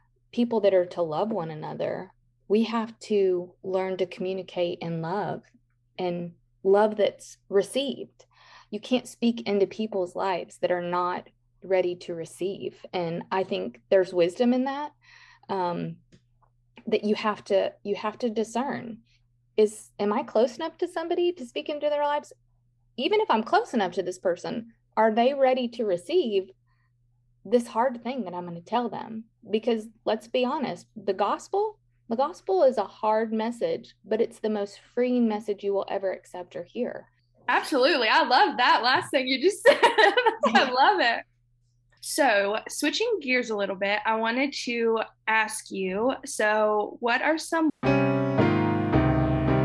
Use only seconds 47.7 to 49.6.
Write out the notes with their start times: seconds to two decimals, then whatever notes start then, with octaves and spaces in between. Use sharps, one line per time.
47.83 C3 G3 C#4
48.38 G#2 D#3 A#3 F4
48.93 C#2 C3 D#3
49.48 C3 D#3 G3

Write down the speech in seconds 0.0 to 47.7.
people that are to love one another, we have to learn to communicate in love and love that's received. You can't speak into people's lives that are not ready to receive. And I think there's wisdom in that. Um, that you have to you have to discern is am i close enough to somebody to speak into their lives even if i'm close enough to this person are they ready to receive this hard thing that i'm going to tell them because let's be honest the gospel the gospel is a hard message, but it's the most freeing message you will ever accept or hear. Absolutely. I love that last thing you just said. I love it. So, switching gears a little bit, I wanted to ask you so, what are some